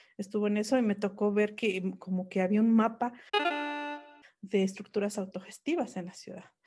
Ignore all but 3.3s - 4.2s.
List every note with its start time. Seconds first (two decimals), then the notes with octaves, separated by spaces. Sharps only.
3.34 G#4
3.39 D4
3.45 F4
3.50 D4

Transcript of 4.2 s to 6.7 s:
de estructuras autogestivas en la ciudad,